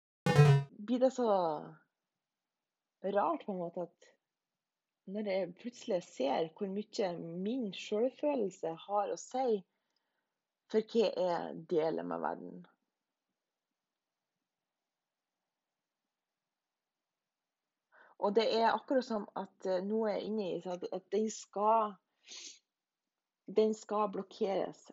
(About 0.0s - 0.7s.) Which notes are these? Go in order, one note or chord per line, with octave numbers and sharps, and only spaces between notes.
E3
D3
C#3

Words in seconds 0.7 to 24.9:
blir det så rart på en måte at når jeg plutselig ser hvor mye min selvfølelse har å si for hva jeg deler med verden. Og det er akkurat som at eh, noe er inni i at den skal den skal blokkeres.